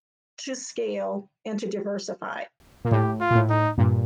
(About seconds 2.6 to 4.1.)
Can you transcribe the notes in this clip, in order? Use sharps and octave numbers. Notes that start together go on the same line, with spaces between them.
A#2
A2 G4
F4
A#2
A2
D#4
G2 A#2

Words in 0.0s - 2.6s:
to scale and to diversify